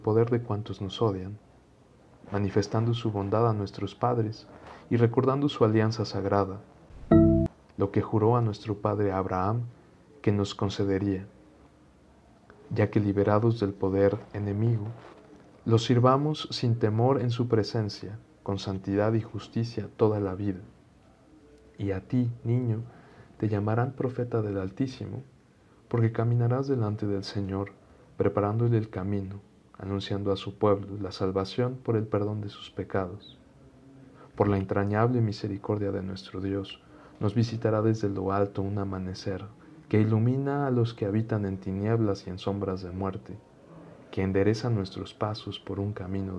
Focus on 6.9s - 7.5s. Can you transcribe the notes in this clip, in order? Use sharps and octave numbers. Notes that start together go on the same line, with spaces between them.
G#1 F#2 D#3 A3 E4 E5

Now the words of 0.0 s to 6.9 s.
poder de cuantos nos odian, manifestando su bondad a nuestros padres y recordando su alianza sagrada,